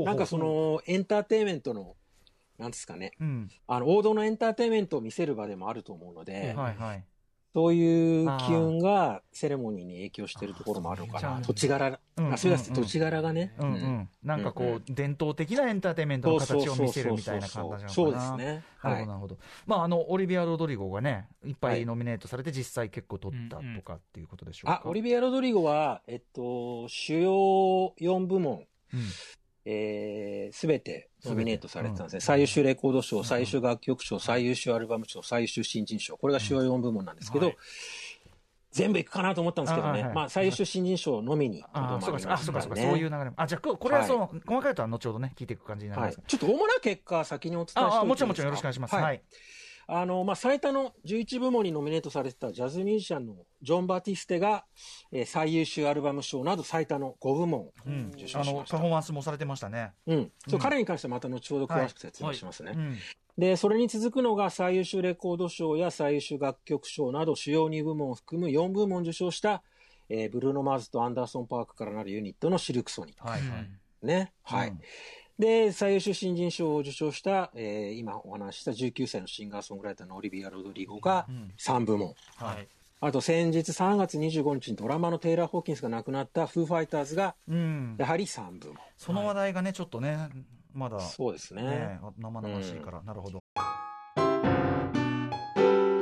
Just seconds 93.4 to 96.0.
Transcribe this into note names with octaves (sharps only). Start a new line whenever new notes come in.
G#5 C#6 D#6
C#3 E4 G4 E5 C6
G1 C2 F#2 F3
B2 D4
G#5
G3 C#4 F#4 G4 A4 B4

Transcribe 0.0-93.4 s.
なんかその、エンターテインメントの、なんですかね。うん。あの、王道のエンターテインメントを見せる場でもあると思うので、はい、はい。そういう機運がセレモニーに影響してるところもあるのかな。土地柄、うんラスベガスって土地柄がね。うんうん。なんかこう、伝統的なエンターテインメントの形を見せるみたいな感じなのかな。そうですね。なるほど、はいなるほど。まあ、あの、オリビア・ロドリゴがね、いっぱいノミネートされて、実際結構取ったとかっていうことでしょうか。あ、オリビア・ロドリゴは、えっと、主要4部門、うん えー、すべてノミネートされてたんですね。うん最優秀レコード賞、最優秀楽曲賞、最優秀アルバム賞、最優秀新人賞。これが主要4部門なんですけど、はい 全部いくかなと思ったんですけどね。あはいはいまあ、最優秀新人賞のみにとどあそうか、あ、そうか、そういう流れも。あ、じゃあ、ここれはその、細かいとは後ほどね、聞いていく感じになります。。はいちょっと主な結果、先にお伝えしておいていいですか？ああ、もちろんもちろんよろしくお願いします。はい。あの、まあ、最多の11部門にノミネートされてたジャズミュージシャンのジョン・バティステが、えー最優秀アルバム賞など最多の5部門うん受賞あの、しました。パフォーマンスもされてましたね。うん。そう、彼に関してはまた後ほど詳しく説明しますね。うん。で、それに続くのが最優秀レコード賞や最優秀楽曲賞など主要2部門を含む4部門を受賞した、えーブルーノ・マーズとアンダーソン・パークからなるユニットのシルクソニック。はいはい。ね。はい。うん で、最優秀新人賞を受賞した、えー今お話しした19歳のシンガーソングライターのオリビア・ロドリゴが 3部門。はい。あと先日3月25日にドラマのテイラー・ホーキンスが亡くなったフーファイターズがうん。やはり3部門。その話題がね、ちょっとね、まだ、そうですね。ね、生々しいから、なるほど。